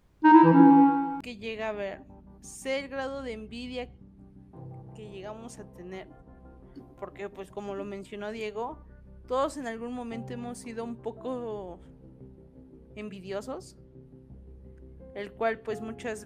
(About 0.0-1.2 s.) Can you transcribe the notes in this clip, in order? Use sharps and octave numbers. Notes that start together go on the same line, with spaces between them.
D#4
E4
E3
C#4